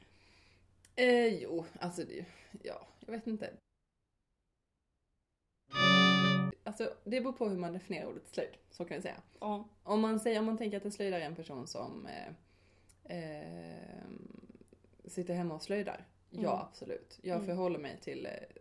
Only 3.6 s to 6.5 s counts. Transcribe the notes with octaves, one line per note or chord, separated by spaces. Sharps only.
C#3 F#3 D5 D#6